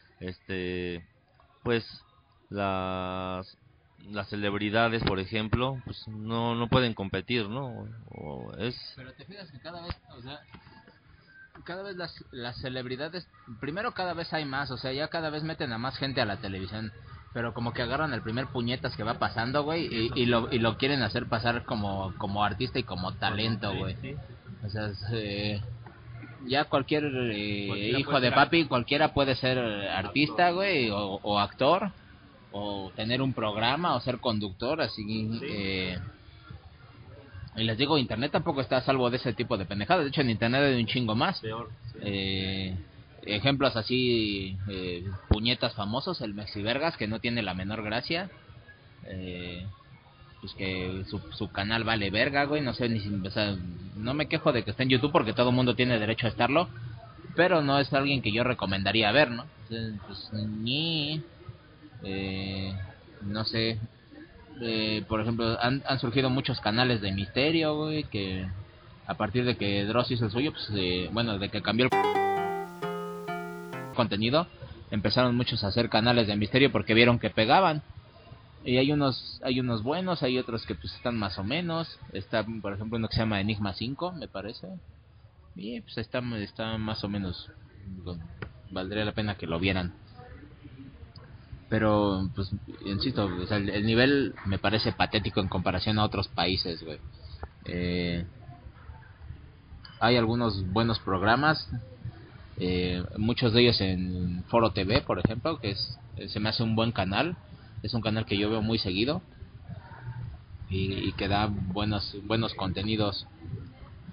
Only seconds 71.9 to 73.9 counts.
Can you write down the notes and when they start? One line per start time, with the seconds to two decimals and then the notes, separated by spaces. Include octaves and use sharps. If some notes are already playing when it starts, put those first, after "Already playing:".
71.92 G2 G4
72.04 G#4
72.15 G4
72.36 F3
72.82 F3 G#4
73.28 F3
73.73 C3